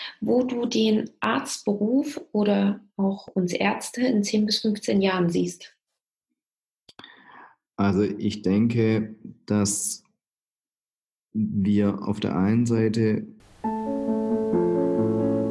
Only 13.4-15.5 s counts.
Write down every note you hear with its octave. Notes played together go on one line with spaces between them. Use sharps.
A3 A5
C#4
A3
A3
F3
C#4
A2
C#4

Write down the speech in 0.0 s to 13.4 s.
wo du den Arztberuf oder auch uns Ärzte in 10 bis 15 Jahren siehst. Also ich denke, dass wir auf der einen Seite